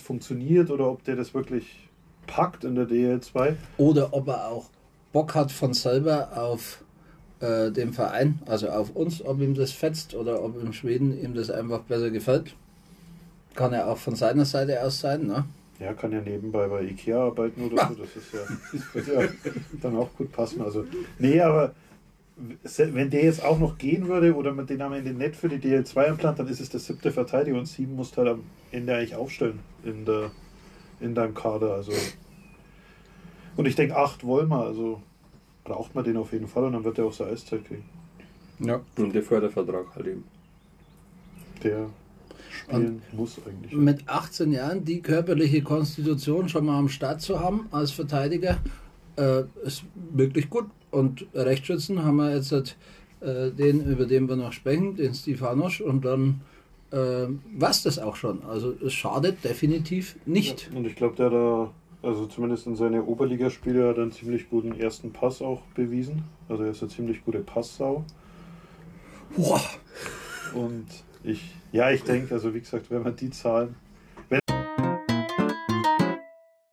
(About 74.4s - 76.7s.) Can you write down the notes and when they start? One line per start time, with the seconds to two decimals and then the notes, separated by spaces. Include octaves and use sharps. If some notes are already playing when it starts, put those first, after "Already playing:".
74.48 C2 D#4
74.78 C3
74.83 F3
75.09 A#2 E4
75.29 F4
75.38 F#3 A3 D4
75.49 E4
75.69 A2 F4
75.84 D#4
75.99 F3 G#3 C#4 E4 F#4